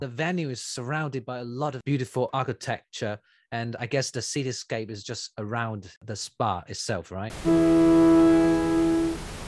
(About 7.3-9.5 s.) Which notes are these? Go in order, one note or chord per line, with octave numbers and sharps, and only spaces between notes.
E3 E4 G#4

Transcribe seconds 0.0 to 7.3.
The venue is surrounded by a lot of beautiful architecture. And I guess the cityscape is just around the spa itself, right?